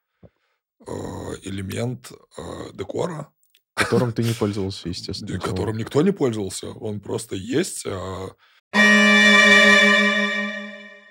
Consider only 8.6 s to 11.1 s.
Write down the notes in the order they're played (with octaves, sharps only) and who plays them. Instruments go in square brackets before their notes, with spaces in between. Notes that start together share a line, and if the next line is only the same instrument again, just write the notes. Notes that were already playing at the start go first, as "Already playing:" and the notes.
[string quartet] G#3 D5 A#6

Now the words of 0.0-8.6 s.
э, элемент э, декора, Которым ты не пользовался, естественно. которым никто не пользовался. Он просто есть. а,